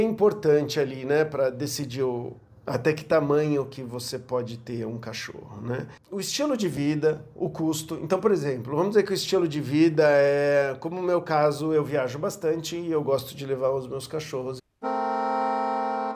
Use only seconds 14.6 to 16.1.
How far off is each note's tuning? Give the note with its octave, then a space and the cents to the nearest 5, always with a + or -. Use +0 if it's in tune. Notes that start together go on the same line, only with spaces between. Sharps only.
A3 +0 C4 +0 A#4 +0